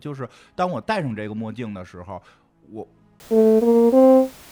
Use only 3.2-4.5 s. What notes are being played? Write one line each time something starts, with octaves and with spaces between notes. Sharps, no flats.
A3
A#3
C4